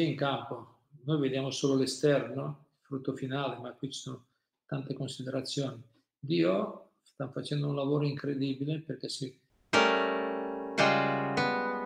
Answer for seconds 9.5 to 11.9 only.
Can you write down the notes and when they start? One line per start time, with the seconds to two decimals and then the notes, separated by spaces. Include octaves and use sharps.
9.73 G3 A3 C#4 A#4
10.78 C#3 G3 G#3 F4 F#4
11.37 B3